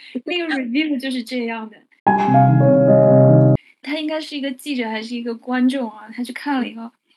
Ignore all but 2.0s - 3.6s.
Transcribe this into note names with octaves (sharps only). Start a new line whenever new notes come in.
G3 G#5
C3
F5
D#3
C#5
C3
G3 D#5
C3
D#3